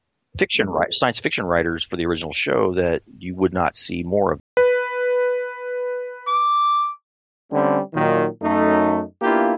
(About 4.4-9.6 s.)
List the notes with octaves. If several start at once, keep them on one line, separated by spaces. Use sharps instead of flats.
B4
D6
D3 G3 A3 C4 C#4
A#2 D#3 F#3
F#2 A3 D#4
A#3 B3 D4 E4 F4 G4